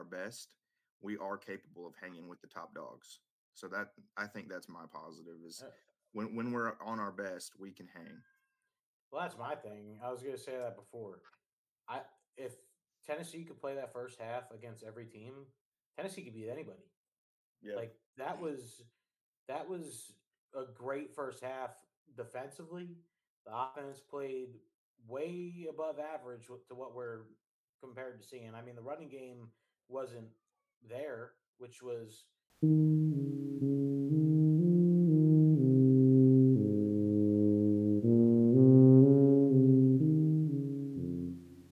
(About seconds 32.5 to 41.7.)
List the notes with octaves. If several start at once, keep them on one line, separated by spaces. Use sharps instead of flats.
D#3
C#3
C#3
D#3
F3
D#3
C3
G#2
A#2
C3
C#3
C3
D#3
C#3
F2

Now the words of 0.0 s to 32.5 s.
best. We are capable of hanging with the top dogs. So that I think that's my positive is Uh, when when we're on our best, we can hang. Well, that's my thing. I was going to say that before. I if Tennessee could play that first half against every team, Tennessee could beat anybody. Yeah, Like that was that was a great first half defensively. The offense played way above average to what we're compared to seeing. I mean, the running game wasn't there, which was